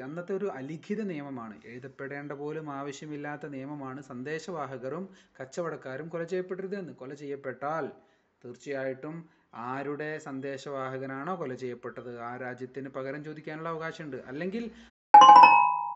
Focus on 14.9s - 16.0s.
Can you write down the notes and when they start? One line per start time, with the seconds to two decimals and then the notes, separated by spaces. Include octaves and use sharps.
15.14 G#5
15.21 C6
15.29 G#5
15.36 B5
15.43 A#5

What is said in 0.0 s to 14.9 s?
അന്നത്തെ ഒരു അലിഖിത നിയമമാണ്. എഴുതപ്പെടേണ്ട പോലും ആവശ്യമില്ലാത്ത നിയമമാണ് സന്ദേശവാഹകരും കച്ചവടക്കാരും കൊല ചെയ്യപ്പെടരുതെന്ന് കൊല ചെയ്യപ്പെട്ടാൽ തീർച്ചയായിട്ടും ആരുടെ സന്ദേശവാഹകനാണോ കൊല ചെയ്യപ്പെട്ടത്? ആ രാജ്യത്തിന് പകരം ചോദിക്കാനുള്ള അവകാശമുണ്ട്. അല്ലെങ്കിൽ